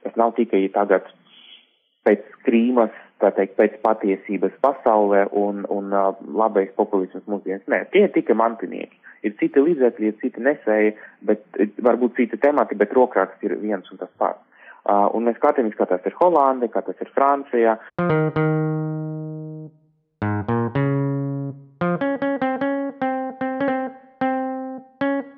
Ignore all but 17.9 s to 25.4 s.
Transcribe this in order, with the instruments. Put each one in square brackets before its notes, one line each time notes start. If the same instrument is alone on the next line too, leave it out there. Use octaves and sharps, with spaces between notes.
[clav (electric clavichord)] F3
D#3
D#3
G#2
A#2
C#3
F3
C#4
C#4
C4
C#4
C4
C4
C#4
C4
C4
C#4